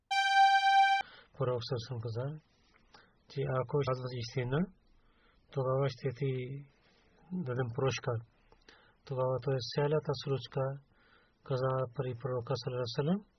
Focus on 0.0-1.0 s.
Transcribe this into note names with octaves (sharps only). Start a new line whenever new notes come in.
G5